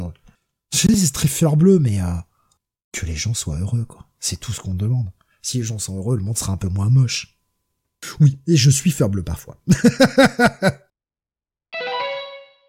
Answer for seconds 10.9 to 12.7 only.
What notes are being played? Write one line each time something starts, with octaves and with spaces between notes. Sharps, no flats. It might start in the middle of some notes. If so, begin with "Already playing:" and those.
E5
B4
G5
B5
C#5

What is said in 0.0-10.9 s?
heureux. Je dis, c'est très fleur bleue, mais euh, que les gens soient heureux, quoi. C'est tout ce qu'on demande. Si les gens sont heureux, le monde sera un peu moins moche. Oui, et je suis faible parfois.